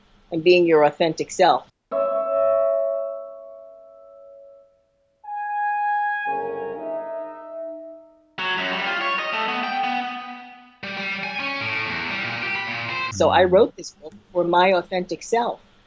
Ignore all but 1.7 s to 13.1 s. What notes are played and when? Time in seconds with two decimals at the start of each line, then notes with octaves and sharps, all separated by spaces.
1.91 C#5 E5
5.25 G#5
6.26 G1 F#2 C#3 C#4 G#4 A#4
6.75 D#4 E5
8.39 F#3
8.58 F#2
8.73 G3
8.86 F4
9.01 C#5
9.19 D#5
9.33 A3
9.48 B3
9.63 G5
9.84 B3
10.84 G3
10.98 G3
11.23 G#5
11.40 C#4
11.61 A2
11.86 E2
12.11 G3
12.23 A#2
12.42 G4
12.56 B5
12.67 A#2
12.90 C5